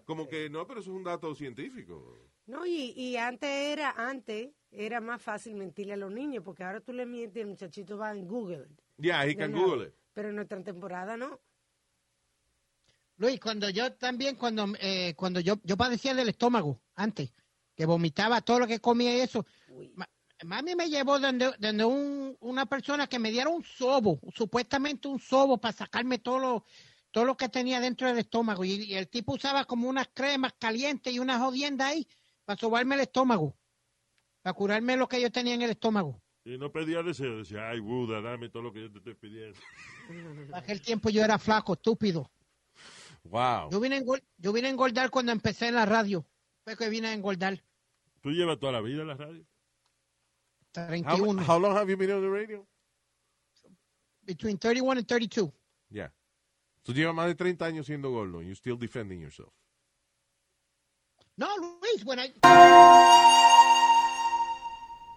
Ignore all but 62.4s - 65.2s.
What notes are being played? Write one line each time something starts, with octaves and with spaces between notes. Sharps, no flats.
C4 F4 F5 A#5